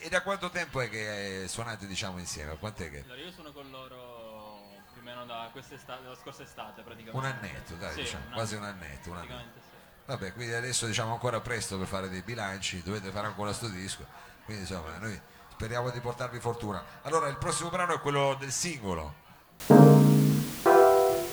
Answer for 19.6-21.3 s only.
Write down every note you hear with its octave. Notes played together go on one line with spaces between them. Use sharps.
D3 G#3 A#3 C4 D#4
F4 G4 B4 E5 F#5